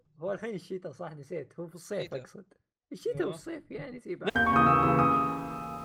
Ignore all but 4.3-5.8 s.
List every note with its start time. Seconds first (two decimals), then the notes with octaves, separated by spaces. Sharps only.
4.35 D#2 G6
4.46 C#6
4.52 C#3 E3 D#6
4.67 D#2 E6
4.83 C#3 E3 E6
4.99 D#6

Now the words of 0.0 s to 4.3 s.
هو الحين الشتاء صح نسيت هو في الصيف. أقصد. الشتاء. والصيف يعني زي بعض.